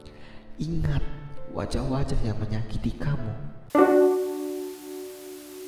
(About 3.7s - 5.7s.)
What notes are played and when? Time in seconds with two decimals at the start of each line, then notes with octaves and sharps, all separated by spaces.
3.75 D4 F#4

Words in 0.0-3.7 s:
Ingat wajah-wajah yang menyakiti kamu,